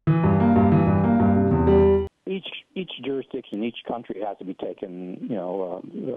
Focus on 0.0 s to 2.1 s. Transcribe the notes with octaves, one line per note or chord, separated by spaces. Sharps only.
E3
G2
A#3
G2
E3
G2
A#3
G2
C3
E2
G3